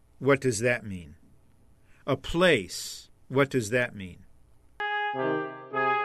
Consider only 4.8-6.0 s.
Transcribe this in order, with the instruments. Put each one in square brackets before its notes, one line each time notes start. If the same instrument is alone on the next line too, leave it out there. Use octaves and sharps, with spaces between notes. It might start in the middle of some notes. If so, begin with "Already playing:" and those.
Already playing: [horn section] G#4
C3 D#3 G4
C3 G#4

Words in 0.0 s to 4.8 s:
What does that mean? A place. What does that mean?